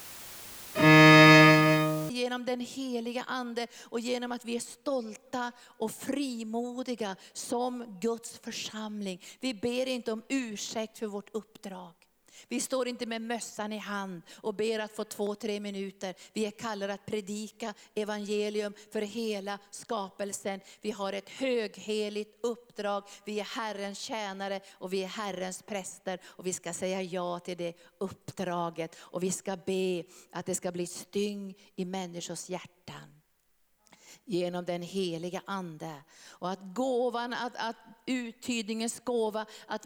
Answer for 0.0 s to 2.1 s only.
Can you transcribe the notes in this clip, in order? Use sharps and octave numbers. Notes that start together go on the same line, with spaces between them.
D#3 D#5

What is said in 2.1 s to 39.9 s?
genom den heliga ande och genom att vi är stolta och frimodiga som Guds församling. Vi ber inte om ursäkt för vårt uppdrag. Vi står inte med mössan i hand och ber att få två, tre minuter. Vi är kallade att predika evangelium för hela skapelsen. Vi har ett högheligt uppdrag. Vi är Herrens tjänare och vi är Herrens präster. Och vi ska säga ja till det uppdraget. Och vi ska be att det ska bli styng i människors hjärtan genom den heliga ande. Och att gåvan, att, att uttydningens gåva, att